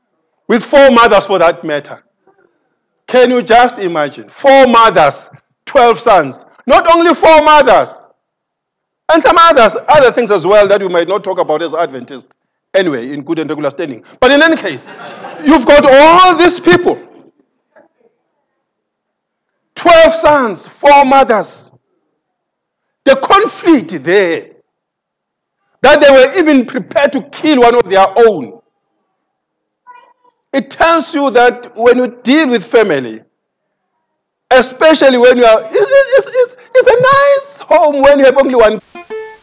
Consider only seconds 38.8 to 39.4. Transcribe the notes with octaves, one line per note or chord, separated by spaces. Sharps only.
F4
A4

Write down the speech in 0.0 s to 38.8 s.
with four mothers for that matter. Can you just imagine? Four mothers, 12 sons. Not only four mothers, and some others, other things as well that we might not talk about as Adventists. Anyway, in good and regular standing. But in any case, you've got all these people 12 sons, four mothers. The conflict there, that they were even prepared to kill one of their own. It tells you that when you deal with family, especially when you are, it's, it's, it's, a nice home when you have only one